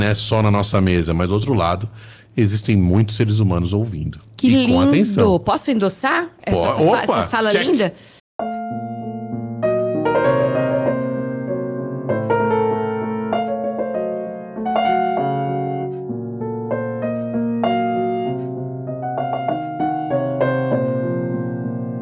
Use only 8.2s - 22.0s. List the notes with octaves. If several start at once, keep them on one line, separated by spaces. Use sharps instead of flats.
A3 F5
A#2
A3
A#2
F#3 D#5
D#3
A#4
C5
C3 C#5
C#5
C3 D#5
C#5
A#3 C5
A#3
F#3 C#5
C#3
A2 C5
A#4
A3
A4
A3
A3
A3 F5
C#5
A3 C#5
C5
F#3 D#5
F#3
A3
F#5
F5
F#3 F#5
C#3 F5
F#3
F#3
A#2
A#2 A4
A#2 C5
A#3 D#5
A#3
F#3 F5
F#3
C3
C3
C3 D#5
F#5
C3 F5
F5
D#3 F5
D#3 F#5
C3 C#5
C3 C5
A#2 C5
F3
A#2
A#2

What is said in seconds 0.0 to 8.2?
né, só na nossa mesa, mas do outro lado existem muitos seres humanos ouvindo. Que e lindo! com atenção. Posso endossar essa, opa, essa fala check. linda?